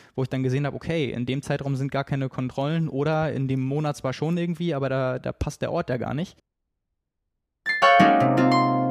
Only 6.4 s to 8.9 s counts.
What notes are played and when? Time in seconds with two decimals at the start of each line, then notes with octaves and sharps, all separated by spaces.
7.66 A6 C7
7.82 A4 C#5 F5 G5 C#6 F#6
7.99 G#3 A#3 C#4 D#4 F#4 D5
8.20 C3
8.37 C4 F4
8.51 C6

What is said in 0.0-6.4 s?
wo ich dann gesehen habe, okay, in dem Zeitraum sind gar keine Kontrollen oder in dem Monat zwar schon irgendwie, aber da, da passt der Ort ja gar nicht.